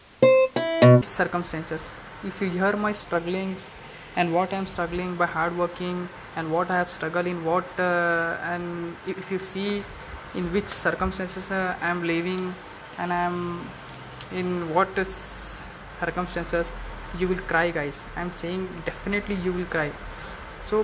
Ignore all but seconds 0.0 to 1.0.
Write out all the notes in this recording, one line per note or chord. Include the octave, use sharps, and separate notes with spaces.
C5
E4
B2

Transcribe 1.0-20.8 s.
circumstances. If you hear my strugglings and what i'm struggling by hard working and what i have struggled in what uh, and if you see in which circumstances uh, i am living and i am in what is circumstances you will cry guys. I'm saying definitely you will cry. So